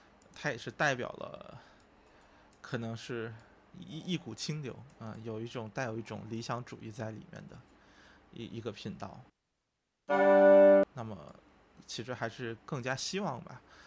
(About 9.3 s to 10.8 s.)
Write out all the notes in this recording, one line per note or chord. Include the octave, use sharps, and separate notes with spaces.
G3 D4 F#5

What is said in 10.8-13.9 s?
那么，其实还是更加希望吧，